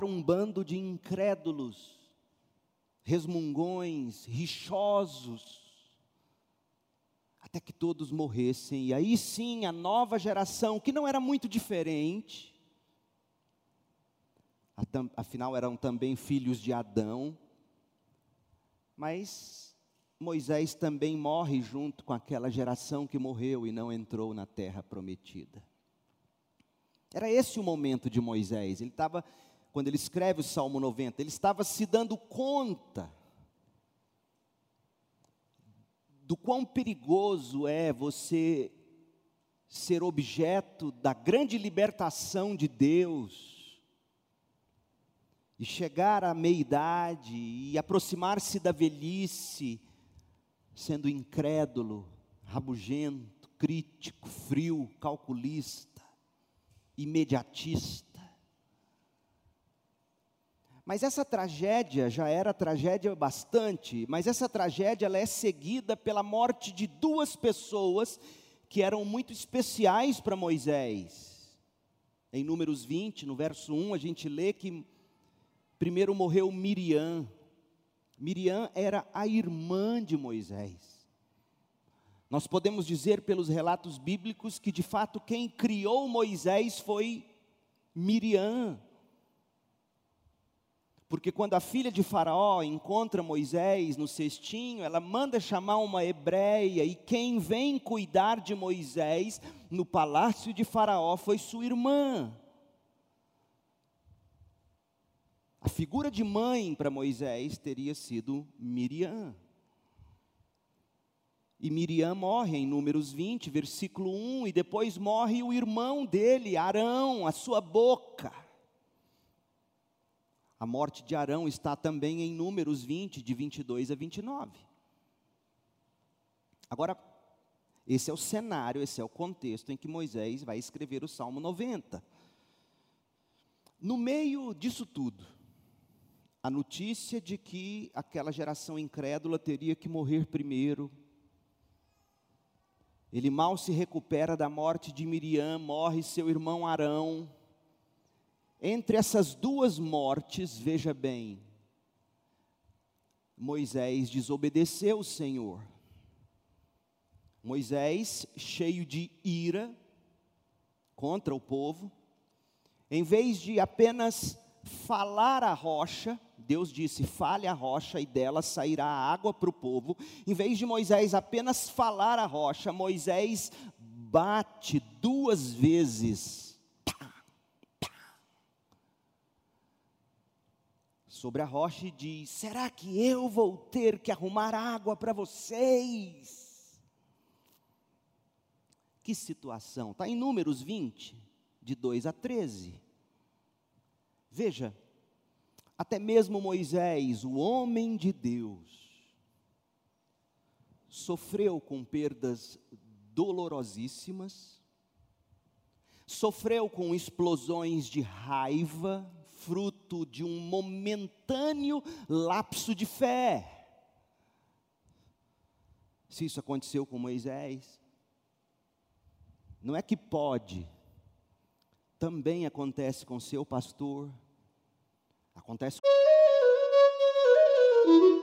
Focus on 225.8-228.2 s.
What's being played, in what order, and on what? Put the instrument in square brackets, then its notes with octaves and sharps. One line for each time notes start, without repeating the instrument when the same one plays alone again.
[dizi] C#5
D#5
C#5
B4
C#5
C#5
C#5
C#5
B4
D#5
C#5
B4
A#4
E4
F#4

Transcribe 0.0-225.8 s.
um bando de incrédulos, resmungões, rixosos, até que todos morressem, e aí sim a nova geração, que não era muito diferente, afinal eram também filhos de Adão, mas Moisés também morre junto com aquela geração que morreu e não entrou na terra prometida. Era esse o momento de Moisés, ele estava, quando ele escreve o Salmo 90, ele estava se dando conta do quão perigoso é você ser objeto da grande libertação de Deus, e chegar à meia-idade e aproximar-se da velhice, sendo incrédulo, rabugento, crítico, frio, calculista, imediatista. Mas essa tragédia já era tragédia bastante, mas essa tragédia ela é seguida pela morte de duas pessoas que eram muito especiais para Moisés. Em Números 20, no verso 1, a gente lê que primeiro morreu Miriam. Miriam era a irmã de Moisés. Nós podemos dizer pelos relatos bíblicos que de fato quem criou Moisés foi Miriam. Porque quando a filha de Faraó encontra Moisés no cestinho, ela manda chamar uma hebreia, e quem vem cuidar de Moisés no palácio de Faraó foi sua irmã. A figura de mãe para Moisés teria sido Miriam. E Miriam morre em Números 20, versículo 1, e depois morre o irmão dele, Arão, a sua boca. A morte de Arão está também em Números 20, de 22 a 29. Agora, esse é o cenário, esse é o contexto em que Moisés vai escrever o Salmo 90. No meio disso tudo, a notícia de que aquela geração incrédula teria que morrer primeiro. Ele mal se recupera da morte de Miriam, morre seu irmão Arão. Entre essas duas mortes, veja bem, Moisés desobedeceu o Senhor. Moisés, cheio de ira contra o povo, em vez de apenas falar a rocha, Deus disse: fale a rocha e dela sairá água para o povo. Em vez de Moisés apenas falar a rocha, Moisés bate duas vezes sobre a rocha e diz: Será que eu vou ter que arrumar água para vocês? Que situação! Está em Números 20, de 2 a 13. Veja, até mesmo Moisés, o homem de Deus, sofreu com perdas dolorosíssimas, sofreu com explosões de raiva, fruto de um momentâneo lapso de fé. Se isso aconteceu com Moisés, não é que pode, também acontece com seu pastor, Acontece